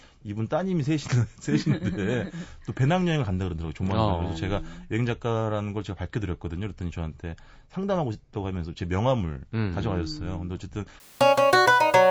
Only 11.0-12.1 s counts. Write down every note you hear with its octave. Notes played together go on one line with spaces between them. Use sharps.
C#4
C#4
F#4
B4
D#4
F#3